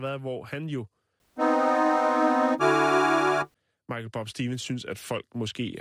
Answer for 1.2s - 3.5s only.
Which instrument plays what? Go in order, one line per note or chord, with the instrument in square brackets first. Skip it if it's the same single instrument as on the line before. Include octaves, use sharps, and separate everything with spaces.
[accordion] B3 C4 D#4
D3 E4 F#4 G#5 D6 F6